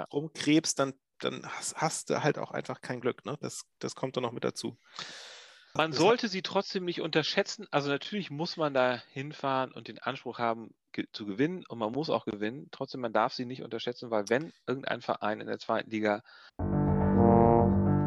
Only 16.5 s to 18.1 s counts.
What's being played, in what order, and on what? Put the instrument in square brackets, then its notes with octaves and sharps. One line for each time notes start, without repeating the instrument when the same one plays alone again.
[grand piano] G1
D3
G1
G2
[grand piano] G1 [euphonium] A#2
[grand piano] D3
G1
G2
G1
D3